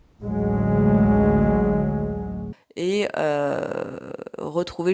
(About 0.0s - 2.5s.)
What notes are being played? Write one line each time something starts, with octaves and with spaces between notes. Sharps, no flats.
A1 D2 F#3 G#3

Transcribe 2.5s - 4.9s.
et euh, retrouver